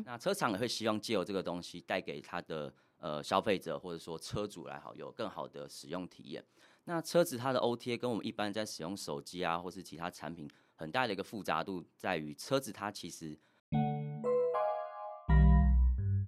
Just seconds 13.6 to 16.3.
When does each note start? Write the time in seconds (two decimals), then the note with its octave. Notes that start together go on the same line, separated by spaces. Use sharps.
13.72 D3 A3 F#5
14.24 B4 E5 C6
14.54 D#5 F5 F#5 G#5 C6 D6
15.28 B1 D#3 G3 F5 B5 A#6
15.61 B1
15.98 G2